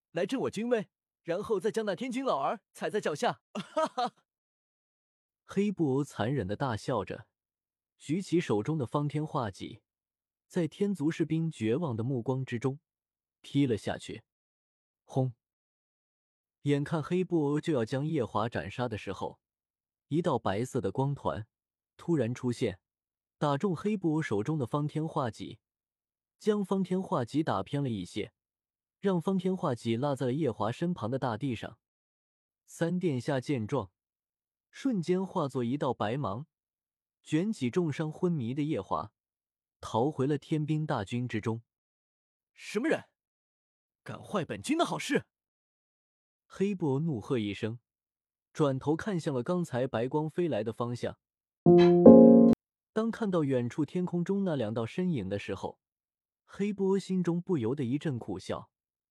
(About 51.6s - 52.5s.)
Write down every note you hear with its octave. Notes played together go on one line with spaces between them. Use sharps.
F3
A#3 C#4 G#4 C5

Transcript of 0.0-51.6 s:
来证我军威，然后再将那天君老儿踩在脚下！哈哈！黑布欧残忍的大笑着，举起手中的方天画戟。在天族士兵绝望的目光之中，劈了下去。轰！眼看黑布欧就要将夜华斩杀的时候，一道白色的光团突然出现，打中黑布欧手中的方天画戟，将方天画戟打偏了一些，让方天画戟落在了夜华身旁的大地上。三殿下见状，瞬间化作一道白芒，卷起重伤昏迷的夜华，逃回了天兵大军之中。什么人，敢坏本君的好事！黑布欧怒喝一声，转头看向了刚才白光飞来的方向。